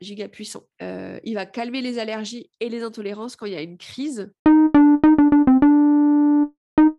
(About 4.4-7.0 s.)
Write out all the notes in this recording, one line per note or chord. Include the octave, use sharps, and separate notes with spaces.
D#4
D4
D#4
D4
D4
C4
D4
D#4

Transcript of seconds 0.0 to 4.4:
giga puissant. Euh, il va calmer les allergies et les intolérances quand il y a une crise.